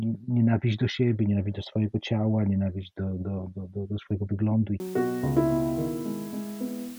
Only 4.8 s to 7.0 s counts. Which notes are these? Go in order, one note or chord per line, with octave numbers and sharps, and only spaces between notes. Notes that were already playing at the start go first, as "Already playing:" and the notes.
Already playing: F#3
B2 F#4
C#2
E4
B2
D#3
G#3
G#3
B3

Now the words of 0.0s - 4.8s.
nienawiść do siebie, nienawiść do swojego ciała, nienawiść do, do, do, do swojego wyglądu i